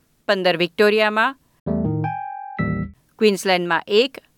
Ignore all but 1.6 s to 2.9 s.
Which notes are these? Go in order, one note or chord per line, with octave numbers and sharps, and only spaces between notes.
E2 G3 A3
A2 D#3
G5 G#5
A1 D#2 G3 E6 B6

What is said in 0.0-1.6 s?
પંદર વિક્ટોરિયામાં,